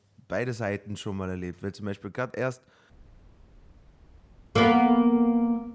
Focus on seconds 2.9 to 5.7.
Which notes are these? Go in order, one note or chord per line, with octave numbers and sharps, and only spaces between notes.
A#3 B3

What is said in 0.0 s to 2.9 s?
beide Seiten schon mal erlebt. Weil zum Beispiel gerade erst